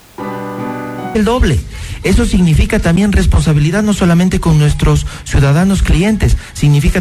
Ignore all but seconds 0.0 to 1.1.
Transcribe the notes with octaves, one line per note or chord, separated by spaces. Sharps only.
B2 G3 B3 D4 B5
B2 G3 B3 D4
D3 F#3 F#5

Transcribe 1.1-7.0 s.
el doble. Eso significa también responsabilidad no solamente con nuestros ciudadanos clientes, significa